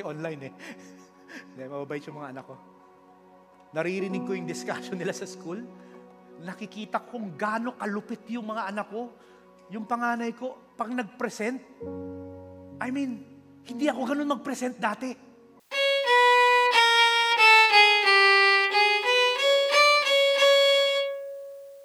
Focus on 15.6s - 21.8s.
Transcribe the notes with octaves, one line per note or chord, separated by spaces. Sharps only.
C#5
B4
A#4
A4
G#4
G4
G#4
B4
C#5
D5
C#5
C#5